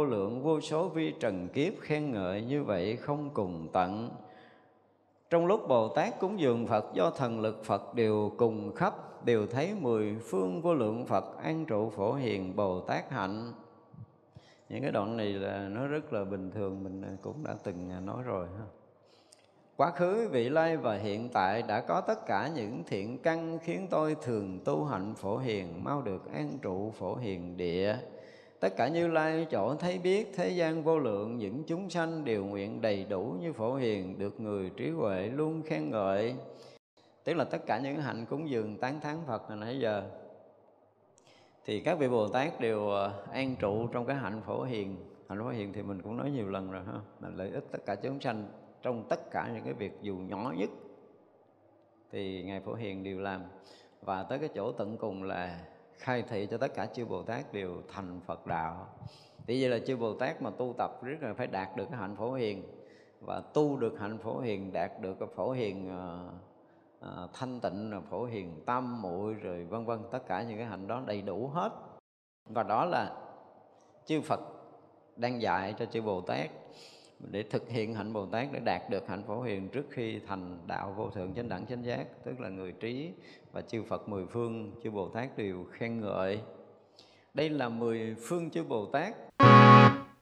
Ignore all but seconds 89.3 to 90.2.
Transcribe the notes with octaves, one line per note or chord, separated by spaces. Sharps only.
B2 G#3 C#4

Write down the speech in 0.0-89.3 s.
lượng vô số vi trần kiếp khen ngợi như vậy không cùng tận trong lúc Bồ Tát cúng dường Phật, do thần lực Phật đều cùng khắp, Đều thấy mười phương vô lượng Phật an trụ phổ hiền Bồ Tát hạnh. Những cái đoạn này là nó rất là bình thường, mình cũng đã từng nói rồi ha. Quá khứ, vị lai và hiện tại đã có tất cả những thiện căn khiến tôi thường tu hạnh phổ hiền, mau được an trụ phổ hiền địa tất cả như lai chỗ thấy biết thế gian vô lượng, những chúng sanh đều nguyện đầy đủ như phổ hiền, được người trí huệ luôn khen ngợi. Tức là tất cả những hạnh cúng dường tán thán phật hồi nãy giờ. Thì các vị bồ tát đều ờ, an trụ trong cái hạnh phổ hiền. Hạnh phổ hiền thì mình cũng nói nhiều lần rồi ha, là lợi ích tất cả chúng sanh trong tất cả những cái việc dù nhỏ nhất thì ngài phổ hiền đều làm. Và tới cái chỗ tận cùng là khai thị cho tất cả chư Bồ Tát đều thành Phật đạo. Thì vậy là chư Bồ Tát mà tu tập rất là phải đạt được cái hạnh phổ hiền và tu được hạnh phổ hiền đạt được cái phổ hiền uh, uh, thanh tịnh phổ hiền tâm muội rồi vân vân tất cả những cái hạnh đó đầy đủ hết và đó là chư Phật đang dạy cho chư Bồ Tát để thực hiện hạnh Bồ Tát để đạt được hạnh phổ hiền trước khi thành đạo vô thượng chánh đẳng chánh giác tức là người trí và chư Phật mười phương chư Bồ Tát đều khen ngợi. Đây là mười phương chư Bồ Tát